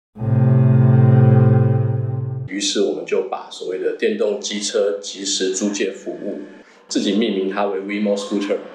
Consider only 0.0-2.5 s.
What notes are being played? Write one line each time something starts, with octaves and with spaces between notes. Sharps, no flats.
A2 C3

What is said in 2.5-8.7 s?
于是我们就把所谓的电动机车即时租借服务。自己命名它为 WeMo Scooter，